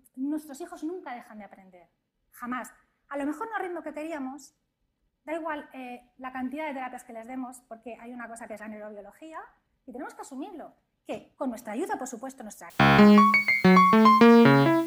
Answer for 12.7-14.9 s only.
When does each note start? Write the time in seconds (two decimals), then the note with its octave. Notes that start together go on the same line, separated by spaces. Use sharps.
12.79 C#2
12.98 G#3
13.18 C#6
13.34 C#7
13.48 C7
13.64 F#3
13.76 C#6
13.93 A3
14.05 C6
14.21 A#3
14.45 C#3
14.66 E4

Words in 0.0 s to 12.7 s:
nuestros hijos nunca dejan de aprender, jamás. A lo mejor no al ritmo que queríamos, da igual eh, la cantidad de terapias que les demos, porque hay una cosa que es la neurobiología y tenemos que asumirlo, que con nuestra ayuda, por supuesto, nuestra